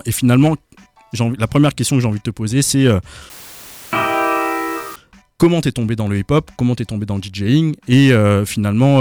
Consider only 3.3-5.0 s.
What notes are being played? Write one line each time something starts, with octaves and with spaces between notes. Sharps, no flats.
E4 G4 A#4 D#5